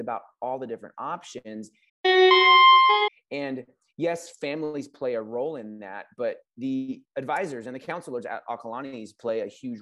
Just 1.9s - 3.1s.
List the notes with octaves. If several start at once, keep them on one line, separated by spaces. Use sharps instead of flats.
F#4
C6
G#4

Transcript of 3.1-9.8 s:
And yes families play a role in that but the advisors and the counselors at Acalanes play a huge